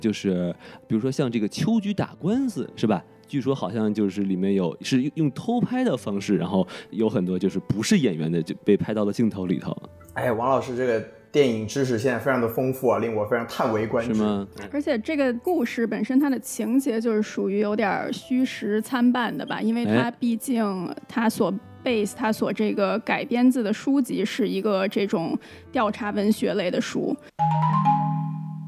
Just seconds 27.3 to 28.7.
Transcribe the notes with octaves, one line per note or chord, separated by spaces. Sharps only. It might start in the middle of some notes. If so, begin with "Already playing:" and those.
D#3 G#5
A#5
D#3
B5
G3 C6
C4 G#5
D#3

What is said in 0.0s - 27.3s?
就是比如说像这个秋菊打官司，是吧？据说好像就是里面有是用偷拍的方式，然后有很多就是不是演员的就被拍到了镜头里头。哎，王老师这个电影知识现在非常的丰富啊，令我非常叹为观止。是吗？而且这个故事本身它的情节就是属于有点虚实参半的吧，因为它毕竟它所。base 它所这个改编自的书籍是一个这种 调查文学类的书，